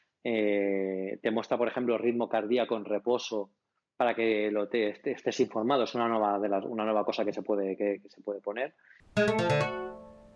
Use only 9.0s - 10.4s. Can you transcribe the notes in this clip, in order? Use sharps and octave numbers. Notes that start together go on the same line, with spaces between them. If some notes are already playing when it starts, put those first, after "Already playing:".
G#3
A3
F3
D3
F#4